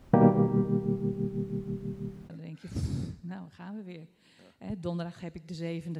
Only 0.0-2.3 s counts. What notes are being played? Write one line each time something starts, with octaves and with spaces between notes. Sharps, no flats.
B2 D#3 G3 A#3 G4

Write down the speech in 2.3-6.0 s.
Dan denk je, pff, nou, gaan we weer. Ja. He, donderdag heb ik de zevende